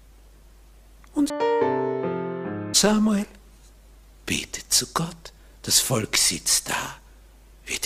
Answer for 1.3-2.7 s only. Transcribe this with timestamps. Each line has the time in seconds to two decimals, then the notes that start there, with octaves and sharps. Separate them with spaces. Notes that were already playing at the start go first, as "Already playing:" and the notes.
Already playing: D4
1.40 A#4
1.61 C3 A4
2.03 F3
2.45 G#2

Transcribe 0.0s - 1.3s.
Und